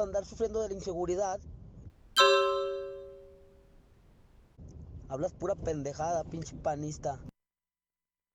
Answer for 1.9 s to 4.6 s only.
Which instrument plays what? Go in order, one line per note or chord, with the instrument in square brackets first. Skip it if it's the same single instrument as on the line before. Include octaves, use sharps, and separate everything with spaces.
[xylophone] G4 C#5 C6 E6 G6 G7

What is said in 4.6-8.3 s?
Hablas pura pendejada, pinche panista.